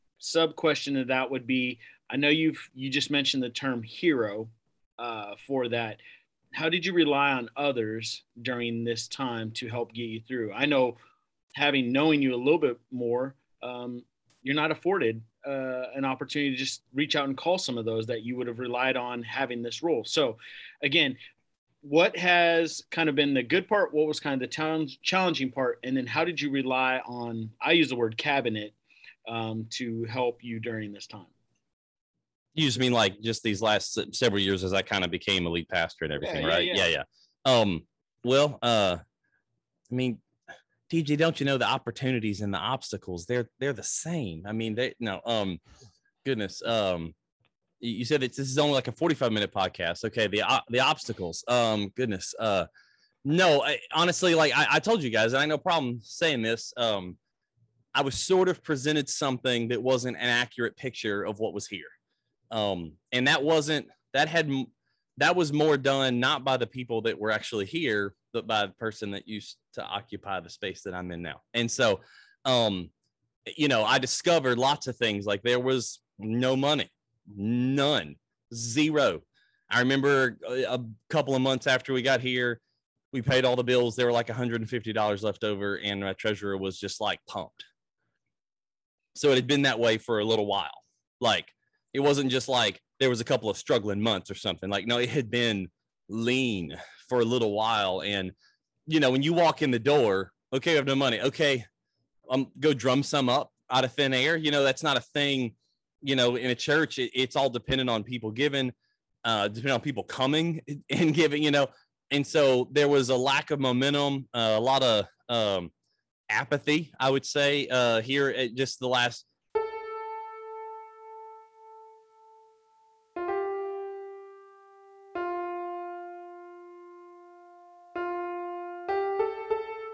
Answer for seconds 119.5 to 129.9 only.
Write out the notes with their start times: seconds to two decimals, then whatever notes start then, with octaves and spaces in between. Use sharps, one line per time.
119.55 A4
123.16 F4
123.28 G4
125.15 F4
127.96 F4
128.89 G4
129.19 A4
129.50 A4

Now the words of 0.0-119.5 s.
sub question of that would be I know you've you just mentioned the term hero uh, for that. How did you rely on others during this time to help get you through? I know having knowing you a little bit more, um, you're not afforded uh, an opportunity to just reach out and call some of those that you would have relied on having this role. So, again, what has kind of been the good part? What was kind of the challenging part? And then how did you rely on, I use the word cabinet um, to help you during this time. You just mean like just these last several years as I kind of became a lead pastor and everything, Yeah, right? yeah, Yeah, yeah. Um, well, uh, I mean, TJ, don't you know the opportunities and the obstacles? They're they're the same. I mean, they no, um, goodness, um, you said that this is only like a 45 minute podcast. Okay, the o- the obstacles. Um, goodness, uh, no, I, honestly, like I, I told you guys, and I no problem saying this. Um, I was sort of presented something that wasn't an accurate picture of what was here um and that wasn't that had that was more done not by the people that were actually here but by the person that used to occupy the space that i'm in now. And so um you know i discovered lots of things like there was no money none zero. I remember a, couple of months after we got here we paid all the bills. There were like $150 left over and my treasurer was just like pumped. So it had been that way for a little while. Like it wasn't just like there was a couple of struggling months or something. Like no it had been lean for a little while. And you know when you walk in the door okay I have no money. Okay um go drum some up out of thin air. You know that's not a thing you know in a church. It, it's all dependent on people giving uh depending on people coming and giving you know. And so there was a lack of momentum uh, a lot of um apathy i would say uh here at just the last